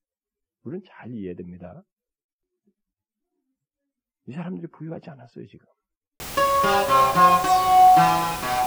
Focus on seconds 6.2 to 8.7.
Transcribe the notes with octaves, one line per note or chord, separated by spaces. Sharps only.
C#5
G3
C3
F3
F#4
E3
B2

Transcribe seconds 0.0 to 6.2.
물론 잘 이해됩니다. 이 사람들이 부유하지 않았어요 지금.